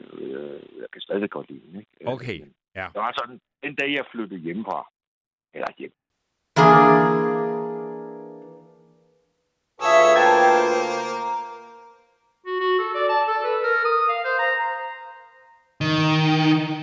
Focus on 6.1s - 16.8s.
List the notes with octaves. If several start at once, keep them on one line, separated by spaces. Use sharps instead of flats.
E3 A#3 D4 G#4
D2 F4 G#4 A4 B4 C#5 E5 E6
A#3 C5 G5 A5 G#6
F#4
F#4
A4
D5
A5
A4
B4
A#4
D#6
F5
C5
A#5
D#3